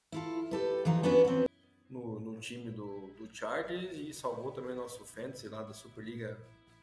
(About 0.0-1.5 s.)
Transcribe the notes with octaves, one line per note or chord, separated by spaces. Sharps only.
E4 F4 A4
G4 A4 B4
E3 F3 D#4 A#4
B3 C#4 D4 F#4 B4
C4 C#4